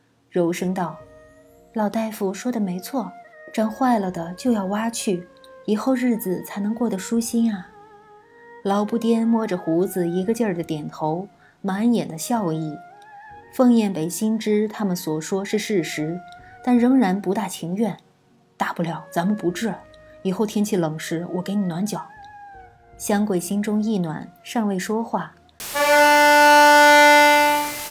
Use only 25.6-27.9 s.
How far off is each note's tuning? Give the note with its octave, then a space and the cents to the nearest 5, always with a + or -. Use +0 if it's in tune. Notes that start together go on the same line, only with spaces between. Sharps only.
D4 +5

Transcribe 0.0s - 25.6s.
柔声道：“老大夫说的没错，长坏了的就要挖去，以后日子才能过得舒心啊。”老不颠摸着胡子，一个劲儿的点头。满眼的笑意，凤燕北心知他们所说是事实，但仍然不大情愿。大不了咱们不治，以后天气冷时我给你暖脚。香桂心中一暖，尚未说话，